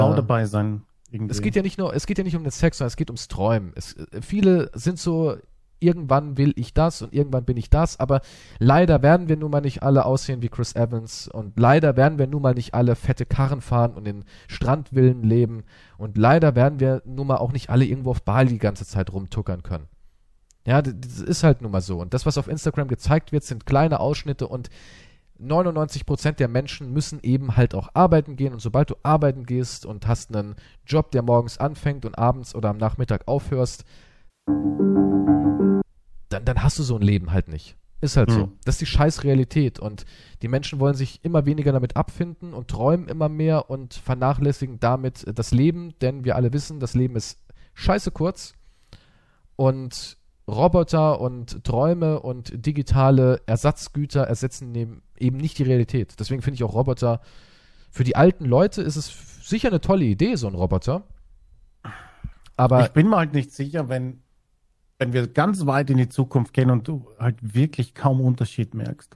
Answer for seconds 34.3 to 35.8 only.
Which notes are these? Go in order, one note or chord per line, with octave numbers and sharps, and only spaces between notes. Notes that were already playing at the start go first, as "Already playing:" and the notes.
D2
D2
G3
D2
D2
D2
D2
G3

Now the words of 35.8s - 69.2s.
dann, dann hast du so ein Leben halt nicht. Ist halt so. Hm. Das ist die scheiß Realität und die Menschen wollen sich immer weniger damit abfinden und träumen immer mehr und vernachlässigen damit das Leben, denn wir alle wissen, das Leben ist scheiße kurz und Roboter und Träume und digitale Ersatzgüter ersetzen eben nicht die Realität. Deswegen finde ich auch Roboter, für die alten Leute ist es sicher eine tolle Idee, so ein Roboter. Aber ich bin mir halt nicht sicher, wenn, wenn wir ganz weit in die Zukunft gehen und du halt wirklich kaum Unterschied merkst,